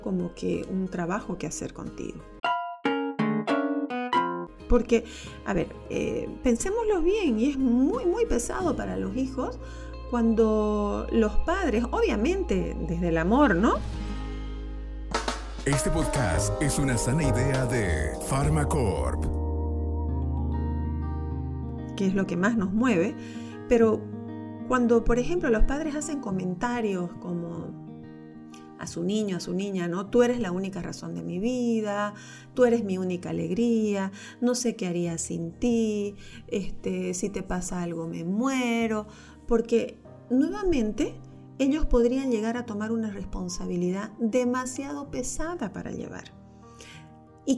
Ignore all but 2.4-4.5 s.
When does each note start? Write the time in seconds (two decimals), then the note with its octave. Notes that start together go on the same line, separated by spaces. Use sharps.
2.44 F5 B5
2.85 C#4 A#4
3.19 D3 D#3 G#3 A3
3.47 C#4 D4 A#4 E5 F5
3.90 B3
4.13 F2 C4 F4 B5